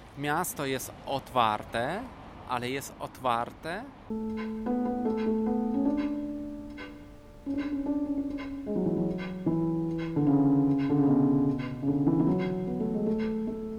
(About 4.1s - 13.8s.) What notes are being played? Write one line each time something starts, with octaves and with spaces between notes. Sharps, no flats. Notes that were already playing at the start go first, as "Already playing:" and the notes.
Already playing: A3
B3
B3
A3
A3
B3
C#4
D4
C#4
D4
C#4
C#4
D4
C#4
D4
C#4
G#3
F#3
E3
F#3
E3
D3
C#3
D3
C#3
B2
C#3
D3
E3
E3
F#3
B3
A3
G#3
A3
A3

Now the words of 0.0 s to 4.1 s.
miasto jest otwarte, ale jest otwarte